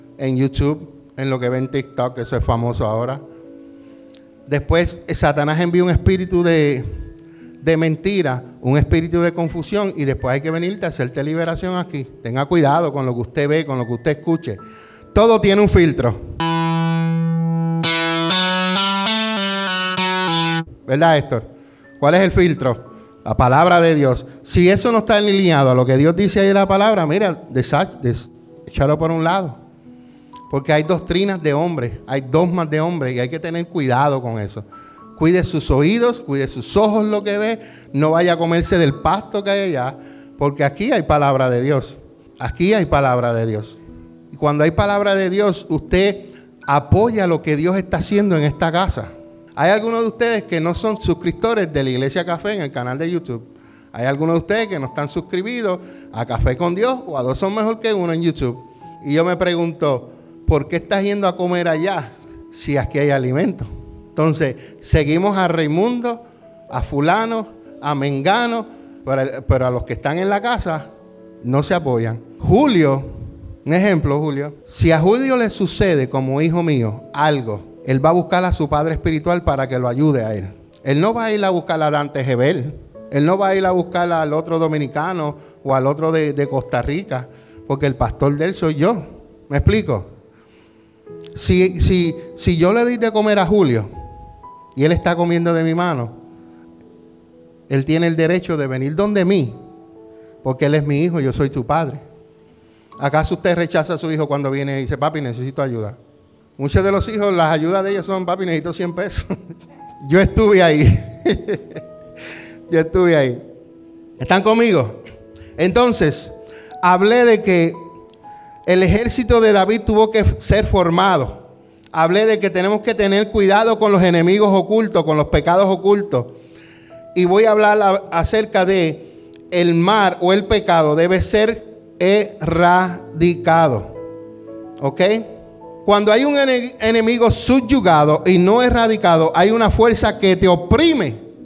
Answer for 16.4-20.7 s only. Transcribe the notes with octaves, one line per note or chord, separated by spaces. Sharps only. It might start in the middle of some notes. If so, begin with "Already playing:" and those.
Already playing: E3
E3
F#3
G3
A3
G3
F#3
F#3
E3